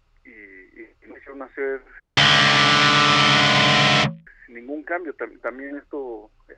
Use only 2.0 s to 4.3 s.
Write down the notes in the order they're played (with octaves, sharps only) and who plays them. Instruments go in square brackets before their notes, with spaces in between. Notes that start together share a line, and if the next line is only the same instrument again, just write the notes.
[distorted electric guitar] C#2 D3